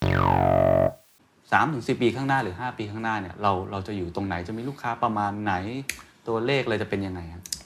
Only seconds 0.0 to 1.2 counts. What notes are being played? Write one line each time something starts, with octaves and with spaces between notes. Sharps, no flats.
F#1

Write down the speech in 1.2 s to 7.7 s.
3าถึงสปีข้างหน้าหรือ 5 ปีข้างหน้าเนี่ยเราเราจะอยู่ตรงไหนจะมีลูกค้าประมาณไหน ตัวเลขเลยจะเป็นยังไงครับ